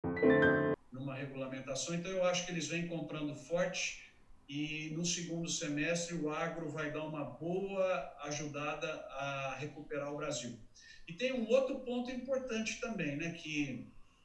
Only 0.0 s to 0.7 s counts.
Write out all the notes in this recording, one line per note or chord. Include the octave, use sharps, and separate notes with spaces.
F2
B6
D3 A3 C4
A6
F2 G6